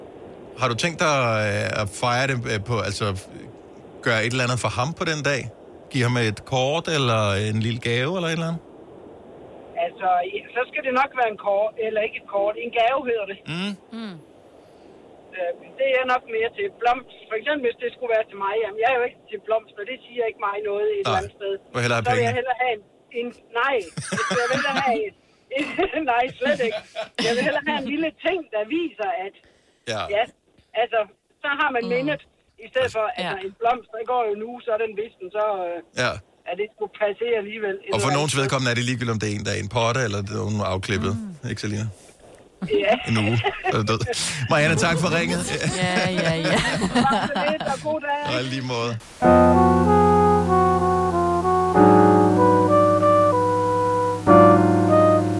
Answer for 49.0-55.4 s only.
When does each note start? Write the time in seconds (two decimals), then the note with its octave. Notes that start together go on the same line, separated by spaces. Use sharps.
49.22 F2 F3 B3 D#5
49.54 F#4
49.85 G#4
50.48 F#4
50.80 F#4
51.12 F4
51.43 F#4
51.74 G#2 F#3 D4 F#4 G#4
52.38 B4
52.68 D5
53.00 D5
53.33 B4
54.27 G#2 F#3 D4 F4 D5
54.89 D#5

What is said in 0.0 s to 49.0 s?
Har du tænkt dig øh, at fejre det øh, på, altså gøre et eller andet for ham på den dag? Give ham et kort, eller en lille gave, eller et eller andet? Altså, så skal det nok være en kort, eller ikke et kort, en gave hedder det. Mm. Mm. Det er nok mere til. Blomst, for eksempel hvis det skulle være til mig, jamen jeg er jo ikke til blomster, det siger ikke mig noget et eller andet sted. Du vil hellere have så vil jeg hellere have en, en nej, jeg vil hellere have en, en, nej, slet ikke. Jeg vil hellere have en lille ting, der viser, at Ja. ja altså, så har man mindet, i stedet for, altså en blomst, der går jo nu, så er den visken, så øh, Ja. er det skulle passe alligevel. Og for nogens vedkommende er det ligegyldigt, om det er en, der er i en potte, eller det er nogen afklippet. Mm. Ikke, Selina? Ja. En uge. Er død. Marianne, tak for ringet. Ja, ja, ja. Tak for det, og god dag. Og i lige måde.